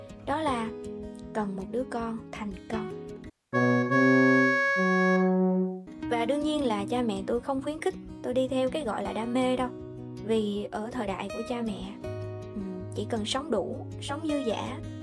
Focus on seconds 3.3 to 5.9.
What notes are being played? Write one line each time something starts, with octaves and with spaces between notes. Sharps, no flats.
B2 C#5
C3 C#5
F#3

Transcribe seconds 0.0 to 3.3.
đó là cần một đứa con thành công.